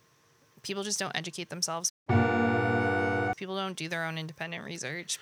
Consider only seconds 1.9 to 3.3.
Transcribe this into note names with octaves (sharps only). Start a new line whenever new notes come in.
G2 A#2 F#5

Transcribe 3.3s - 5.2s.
People don't do their own independent research.